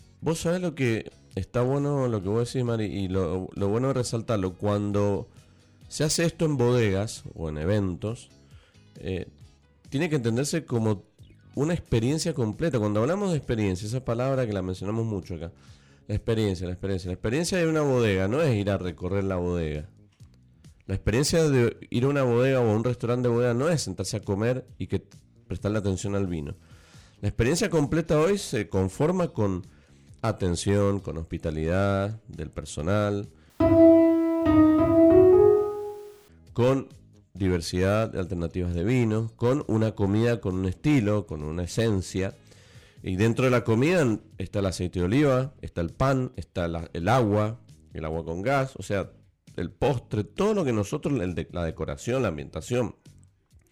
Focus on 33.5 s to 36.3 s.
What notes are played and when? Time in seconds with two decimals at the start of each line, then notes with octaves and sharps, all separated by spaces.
33.60 E4
34.46 D#4
34.78 E4
35.10 F#4
35.33 G#4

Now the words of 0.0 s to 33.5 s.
Vos sabés lo que está bueno, lo que vos decís, Mari, y lo, bueno de resaltarlo, cuando se hace esto en bodegas o en eventos, eh, tiene que entenderse como una experiencia completa. Cuando hablamos de experiencia, esa palabra que la mencionamos mucho acá, La experiencia, la experiencia. La experiencia de una bodega no es ir a recorrer la bodega. La experiencia de ir a una bodega o a un restaurante de bodega no es sentarse a comer y que prestarle atención al vino. La experiencia completa hoy se conforma con atención, con hospitalidad del personal,